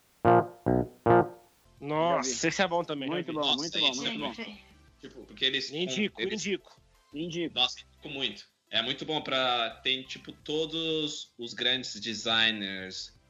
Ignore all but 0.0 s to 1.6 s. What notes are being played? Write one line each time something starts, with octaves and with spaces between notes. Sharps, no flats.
A#2 F3
B1
A#2 F3